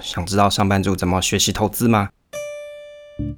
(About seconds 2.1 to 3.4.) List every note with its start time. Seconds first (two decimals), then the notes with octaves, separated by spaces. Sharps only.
2.33 D5
3.19 C#2 A2 D4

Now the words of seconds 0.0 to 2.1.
想知道上班族怎么学习投资吗？